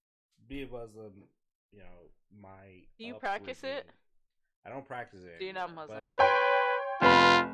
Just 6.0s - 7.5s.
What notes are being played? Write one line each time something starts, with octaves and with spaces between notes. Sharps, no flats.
B4 C#5 G5 C6
F1 B3 F4 B5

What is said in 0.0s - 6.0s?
be a Muslim. You know, my. Do you practice it? I don't practice it. So you're not Muslim.